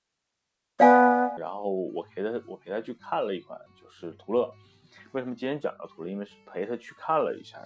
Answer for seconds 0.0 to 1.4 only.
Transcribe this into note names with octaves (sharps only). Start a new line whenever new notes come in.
B3 D5 F5 G#5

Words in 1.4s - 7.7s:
然后我陪他，我陪他去看了一款，就是途乐。为什么今天讲到途乐？因为是陪他去看了一下。